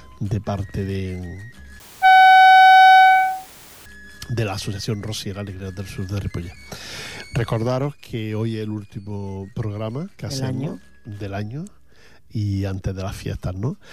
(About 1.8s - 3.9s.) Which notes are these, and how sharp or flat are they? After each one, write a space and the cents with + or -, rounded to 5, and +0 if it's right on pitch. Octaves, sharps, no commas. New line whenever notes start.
F#5 +35